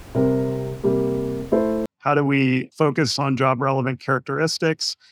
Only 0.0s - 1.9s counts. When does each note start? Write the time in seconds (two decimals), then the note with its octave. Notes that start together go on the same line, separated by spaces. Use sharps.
0.14 C3 G3 C4 G4 A#4
0.84 C3 G3 A#3
1.52 A3 E4 A4 C5